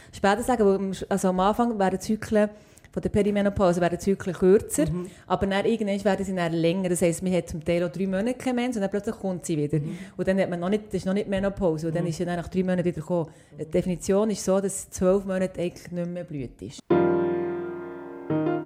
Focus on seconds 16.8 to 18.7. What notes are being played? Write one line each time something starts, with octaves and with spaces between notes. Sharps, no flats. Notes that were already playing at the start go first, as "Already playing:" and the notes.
F#2 D#3 F3 G3 F4
D#3 D#4
F4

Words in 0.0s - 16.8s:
später sagen, weil am- also am Anfang werden Zyklen von der Perimenopause werden die Zyklen kürzer, aber dann irgendwann werden sie dann länger. Das heisst, man hat zum Teil auch drei Monate keine Mens und dann plötzlich kommt sie wieder. Und dann hat man noch nicht, das ist noch nicht Menopause und dann ist sie dann nach drei Monaten wieder gekommen. Die Definition ist so, dass zwölf Monate eigentlich nicht mehr Blut ist.